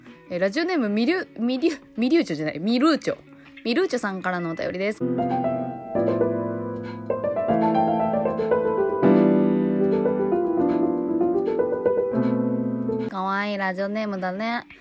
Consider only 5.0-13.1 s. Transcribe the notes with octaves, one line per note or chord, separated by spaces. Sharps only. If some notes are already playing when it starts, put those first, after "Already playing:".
Already playing: C3 F3 B3
F5
G5
E5
A2 F3 B3 E4 D5
C5
B4
C5
D5
E5
E3 A3 E4 F5
A5
G5
F5
E5
D5
C5
A4
B4
A4
G4
G4
E3 G3 B3 D4 F4
G4
A4
B4
G4
F4
E4
F3 B3 D4 F4
E4
F4
E4
F4
G4
A4
B4
B4
B4
B4
B2 A3 C4
A4